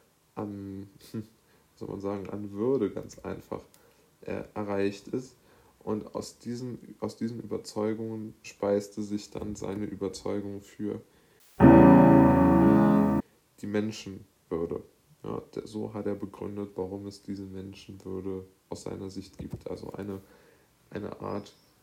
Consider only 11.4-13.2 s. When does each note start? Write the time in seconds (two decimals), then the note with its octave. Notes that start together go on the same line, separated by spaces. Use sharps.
11.60 E2 C#3 E3 G3
12.28 F#3
12.61 G#3